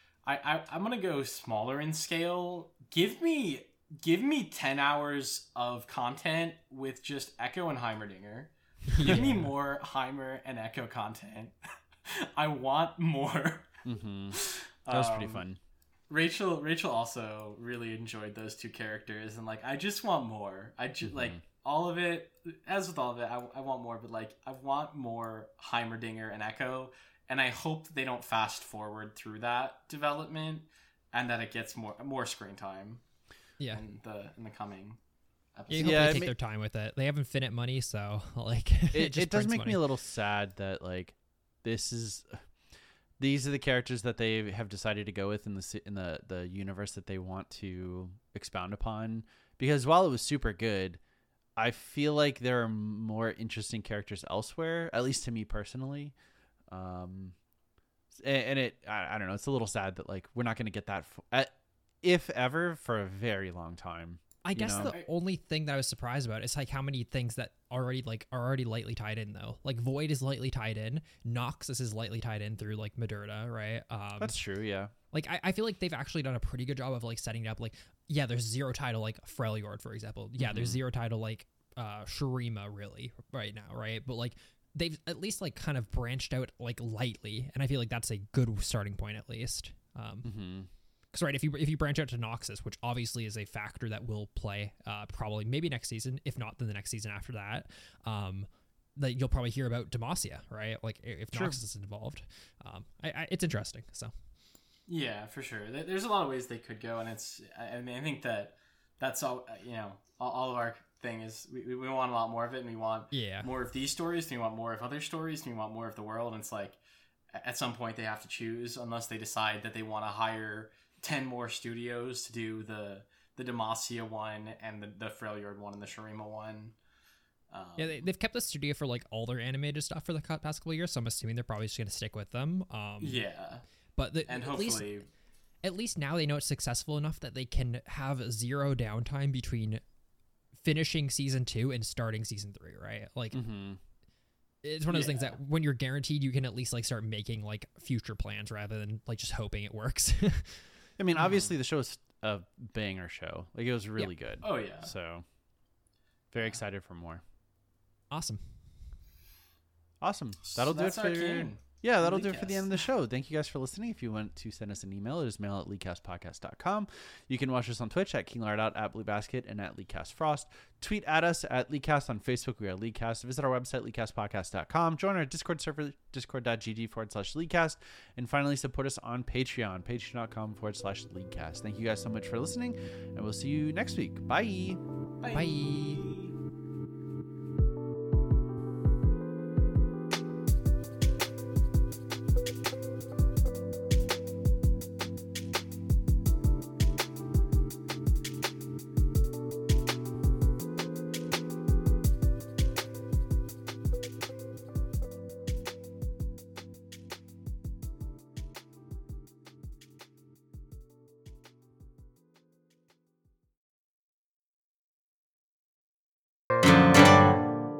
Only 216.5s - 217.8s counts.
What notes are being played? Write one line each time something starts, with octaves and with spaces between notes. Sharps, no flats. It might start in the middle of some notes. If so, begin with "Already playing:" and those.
Already playing: A#2 A#4 C5
F#2 D3 F3
G2 D3 F#3 D5
D5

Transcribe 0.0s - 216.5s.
I, I i'm gonna go smaller in scale. Give me give me 10 hours of content with just Ekko and heimerdinger. Give me more heimer and Ekko content. I want more. Mm-hmm. That was pretty Um, fun. Rachel Rachel also really enjoyed those two characters and like I just want more. I just like all of it as with all of it I, I want more but like I want more Heimerdinger and Ekko and I hope they don't fast forward through that development and that it gets more more screen time yeah. in the in the coming Yeah, episodes. you Yeah, they take ma- their time with it. They have infinite money, so like it, just it does make money. me a little sad that like this is these are the characters that they have decided to go with in the in the the universe that they want to expound upon because while it was super good i feel like there are more interesting characters elsewhere at least to me personally um and, and it I, I don't know it's a little sad that like we're not going to get that f- at, if ever for a very long time I guess know? the only thing that I was surprised about is like how many things that already like are already lightly tied in though. Like Void is lightly tied in, Noxus is lightly tied in through like Medarda, right? Um, that's true yeah like I, I feel like they've actually done a pretty good job of like setting it up. Like yeah, there's zero title like Freljord for example. Yeah, there's zero title like uh Shurima really right now, right? But like they've at least like kind of branched out like lightly, and I feel like that's a good starting point at least. Um, because right, if you if you branch out to Noxus, which obviously is a factor that will play uh, probably maybe next season, if not then the next season after that, um, that you'll probably hear about Demacia, right? Like if Noxus is involved, um, I, I, it's interesting. So Yeah, for sure. There's a lot of ways they could go, and it's. I mean, I think that that's all. You know, all, of our thing is we, we want a lot more of it, and we want Yeah. more of these stories, and we want more of other stories, and we want more of the world. And it's like at some point they have to choose, unless they decide that they want to hire ten more studios to do the the Demacia one and the the Freljord one and the Shurima one. Um, yeah, they, they've kept the studio for like all their animated stuff for the past couple of years, so I'm assuming they're probably just gonna stick with them. Um, yeah, but the, and at least at least now they know it's successful enough that they can have zero downtime between finishing season two and starting season three, right? Like, mm-hmm. it's one of those things that when you're guaranteed, you can at least like start making like future plans rather than like just hoping it works. I mean, obviously the show is a banger show. Like it was really good. oh yeah, So very excited for more. awesome. Awesome. That'll do it for Arcane. Yeah, that'll do it for the end of the show. Thank you guys for listening. If you want to send us an email, it is mail at leakcastpodcast.com. You can watch us on Twitch at KingLard at Blue Basket and at LeakcastFrost. Tweet at us at Leakcast on Facebook. We are Leakcast. Visit our website, leakcastpodcast.com. Join our Discord server, discord.gg forward slash Leakcast. And finally, support us on Patreon, patreon.com forward slash Leakcast. Thank you guys so much for listening, and we'll see you next week. Bye. Bye.